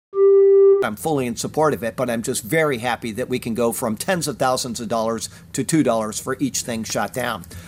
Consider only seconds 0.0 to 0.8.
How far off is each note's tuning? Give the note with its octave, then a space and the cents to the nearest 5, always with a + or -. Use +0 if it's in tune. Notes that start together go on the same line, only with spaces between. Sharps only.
G4 +5